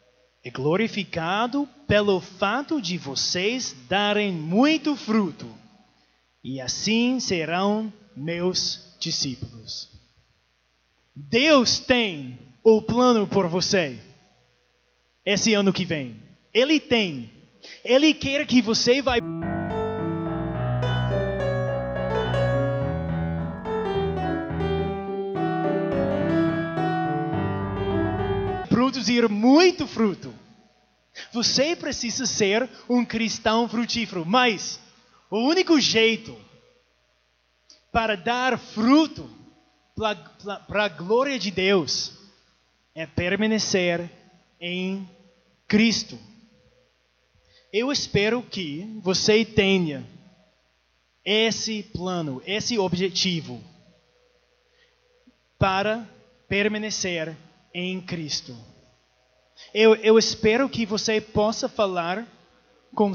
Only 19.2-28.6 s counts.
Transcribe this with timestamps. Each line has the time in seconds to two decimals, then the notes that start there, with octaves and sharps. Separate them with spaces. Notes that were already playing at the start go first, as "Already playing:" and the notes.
Already playing: E3
19.42 G1
19.69 G1 A4
19.98 E3
20.26 B1
20.54 B2
20.82 B1 B4
21.10 G3 D5
21.39 B2 C#5
21.67 B1 C#5
21.95 B1 C#5
22.10 A4
22.15 B4
22.25 B2
22.34 C#5
22.53 C#3
22.81 E2
23.09 E2
23.38 F#1
23.65 F#1 A4
23.85 G4
23.95 E2
24.17 F#4
24.22 C#3 E4
24.50 E2
24.60 G4
24.78 G3
25.08 G3
25.35 E3 F#4
25.64 G3 D4
25.91 G1 C#4
26.11 D4
26.21 E3
26.29 E4
26.48 E3 E4
26.77 E3 F#4
27.05 D3
27.33 G2
27.61 A1
27.76 G4
27.90 G2 E4
28.05 F#4
28.18 A1 G4
28.47 F#4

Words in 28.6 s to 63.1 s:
produzir muito fruto. Você precisa ser um cristão frutífero, mas o único jeito para dar fruto para a glória de Deus é permanecer em Cristo. Eu espero que você tenha esse plano, esse objetivo para permanecer em Cristo. Eu, eu espero que você possa falar com